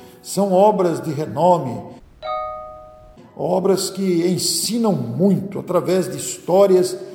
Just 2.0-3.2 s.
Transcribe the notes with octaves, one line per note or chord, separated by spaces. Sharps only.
D#5 F#5 D#6